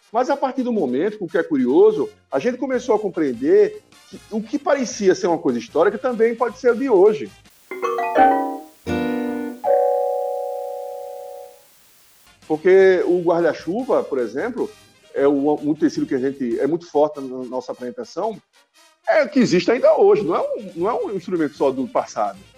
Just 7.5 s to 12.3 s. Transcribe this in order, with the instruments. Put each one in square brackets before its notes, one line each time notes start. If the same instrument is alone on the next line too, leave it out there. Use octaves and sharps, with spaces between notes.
[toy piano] F#4
F#4 A#4 C#6 D6
F5 A5
C#4 D#4 G#4 A#4 C#5 D#5
F4
[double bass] B3 [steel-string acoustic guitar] D4 F4 A#4
[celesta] B4 C#5 D5 F#5 G#5